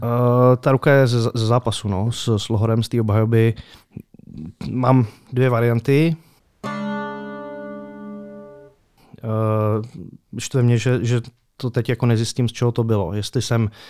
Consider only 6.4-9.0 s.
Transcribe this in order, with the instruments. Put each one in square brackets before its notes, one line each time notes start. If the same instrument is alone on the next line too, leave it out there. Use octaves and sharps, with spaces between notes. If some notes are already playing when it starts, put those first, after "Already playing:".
[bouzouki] C#3 D4 [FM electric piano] G#3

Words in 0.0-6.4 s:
Uh, ta ruka je ze, ze zápasu, no, s, s lohorem z té obhajoby. Mám dvě varianty.